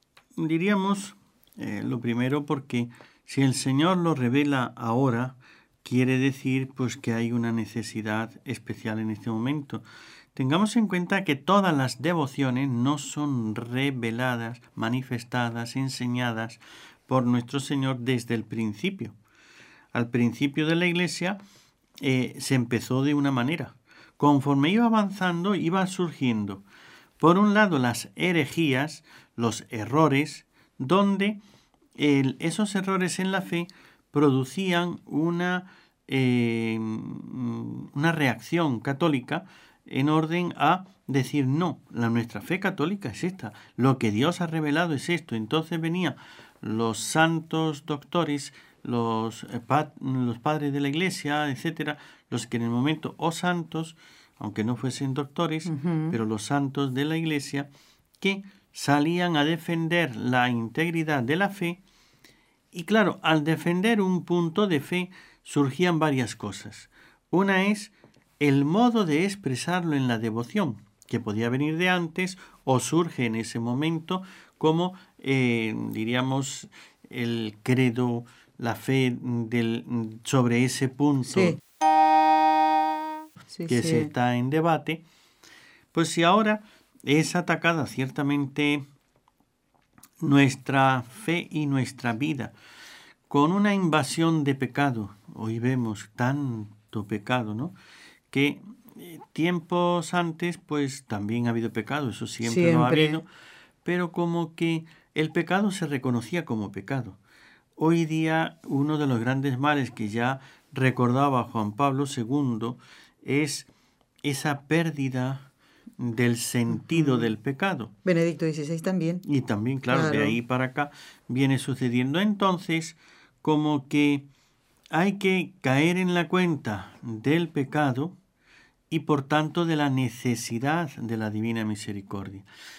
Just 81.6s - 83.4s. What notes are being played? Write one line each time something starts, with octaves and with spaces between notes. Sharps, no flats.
D#4 G5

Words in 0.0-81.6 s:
diríamos eh, lo primero porque si el Señor lo revela ahora, quiere decir pues que hay una necesidad especial en este momento. Tengamos en cuenta que todas las devociones no son reveladas, manifestadas, enseñadas por nuestro Señor desde el principio. Al principio de la Iglesia eh, se empezó de una manera. Conforme iba avanzando, iba surgiendo, por un lado, las herejías, los errores, donde esos errores en la fe producían una, eh, una reacción católica en orden a decir no, la nuestra fe católica es esta, lo que Dios ha revelado es esto. Entonces venían los santos doctores los, eh, los padres de la iglesia, etcétera, los que en el momento, o santos, aunque no fuesen doctores, pero los santos de la iglesia, que salían a defender la integridad de la fe, y claro, al defender un punto de fe surgían varias cosas. Una es el modo de expresarlo en la devoción, que podía venir de antes o surge en ese momento como, eh, diríamos, el credo, la fe del, sobre ese punto